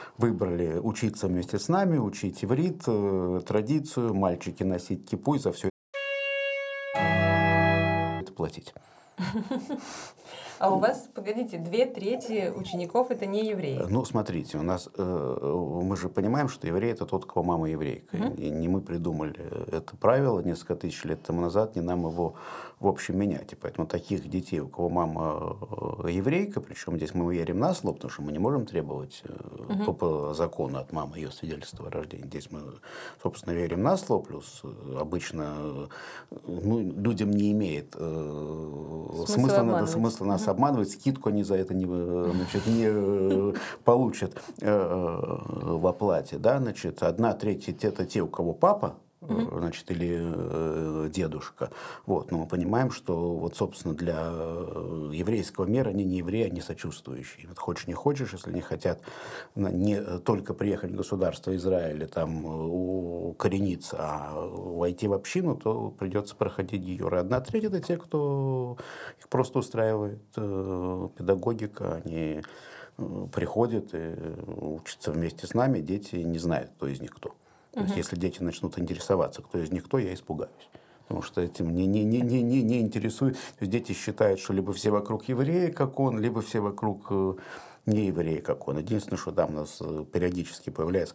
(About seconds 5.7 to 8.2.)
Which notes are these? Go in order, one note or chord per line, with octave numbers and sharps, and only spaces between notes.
C#5
G2 E3 E5 G#5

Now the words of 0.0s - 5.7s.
выбрали учиться вместе с нами, учить иврит, э, традицию, мальчики носить кипу и за все